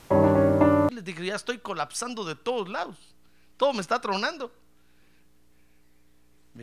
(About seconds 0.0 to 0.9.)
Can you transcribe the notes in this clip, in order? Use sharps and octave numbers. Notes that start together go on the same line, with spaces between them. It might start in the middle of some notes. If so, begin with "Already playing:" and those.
G2 D#3 C#4
D4
C#4
C#4
D4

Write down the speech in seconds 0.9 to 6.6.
les dije, ya estoy colapsando de todos lados. Todo me está tronando. Me